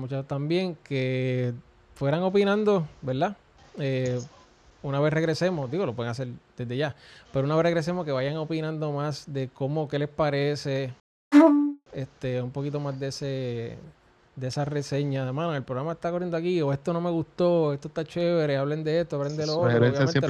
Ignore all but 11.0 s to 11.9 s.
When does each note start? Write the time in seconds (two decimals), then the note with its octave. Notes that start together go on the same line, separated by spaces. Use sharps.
11.33 D4
11.40 E4
11.47 D4